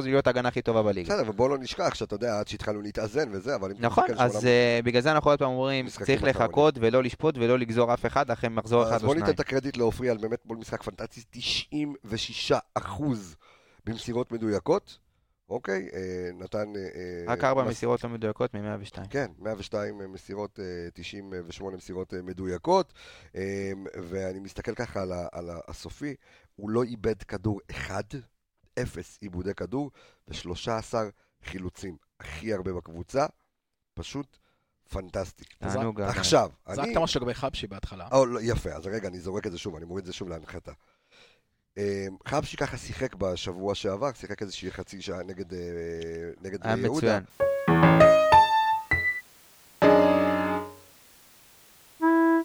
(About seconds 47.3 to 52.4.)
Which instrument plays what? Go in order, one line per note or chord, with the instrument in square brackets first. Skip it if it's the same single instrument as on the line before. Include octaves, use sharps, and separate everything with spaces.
[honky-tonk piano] C#5
E2
A1
D#5
A5
B6
[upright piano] F#2 D4 D#4 G#4
[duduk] E4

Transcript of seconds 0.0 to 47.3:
הזה להיות ההגנה הכי טובה בליגה. בסדר, אבל בוא לא נשכח שאתה יודע, עד שהתחלנו להתאזן וזה, אבל אם נכון, אז אה, בגלל זה אנחנו עוד פעם אומרים, צריך. לחכות ולא לשפוט ולא לגזור אף אחד אחרי מחזור אחד אז או בוא ניתן שניים. את הקרדיט לעופרי על באמת מול משחק פנטסטי, 96 אחוז במסירות מדויקות, אוקיי? אה, נתן... אה, אה, רק ארבע מס- מסירות לא מדויקות מ-102. כן, 102 מסירות, אה, 98 מסירות אה, מדויקות, אה, ואני מסתכל ככה על, ה- על הסופי, הוא לא איבד כדור אחד, אפס עיבודי כדור, ו-13 חילוצים, הכי הרבה בקבוצה, פשוט פנטסטי. עכשיו, זרקת אני... משהו לגבי חבשי בהתחלה. או, לא, יפה, אז רגע, אני זורק את זה שוב, אני מוריד את זה שוב להנחתה. אה, חבשי ככה שיחק בשבוע שעבר, שיחק איזושהי חצי שעה נגד, אה, היה בני יהודה. מצוין.